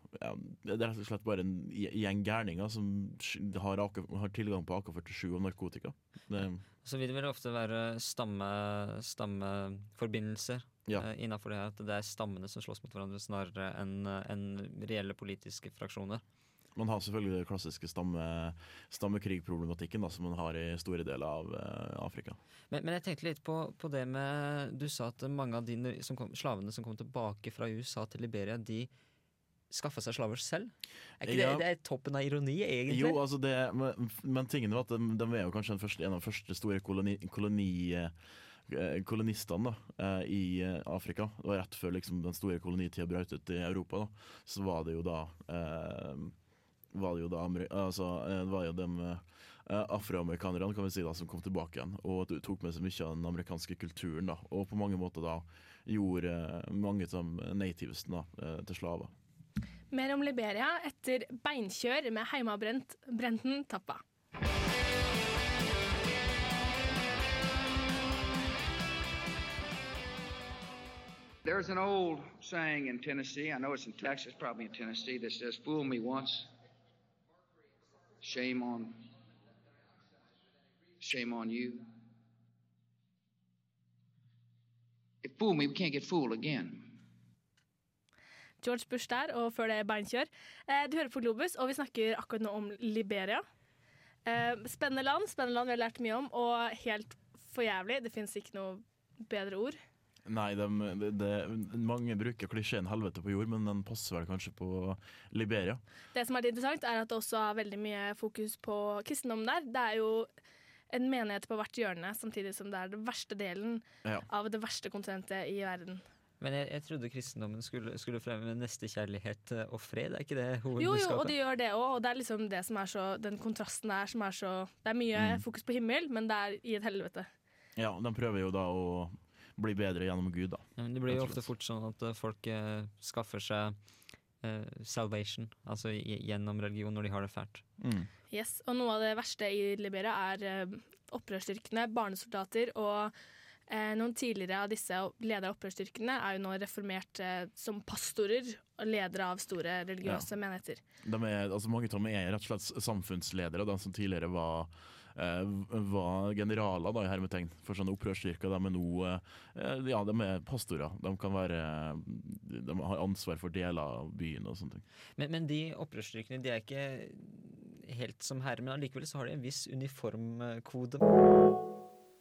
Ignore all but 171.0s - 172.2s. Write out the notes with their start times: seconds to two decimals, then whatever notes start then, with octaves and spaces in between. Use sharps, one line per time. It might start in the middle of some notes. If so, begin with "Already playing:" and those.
Already playing: A2 E3 G#3
171.13 F#4